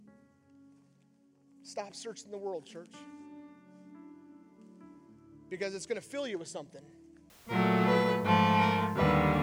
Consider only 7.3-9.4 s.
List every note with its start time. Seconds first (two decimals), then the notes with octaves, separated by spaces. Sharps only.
7.49 A#2 F#3 A3 A#4
7.86 B4
8.23 G#2 F3 A3
8.59 A#4
8.96 D#2 D3 G3 B4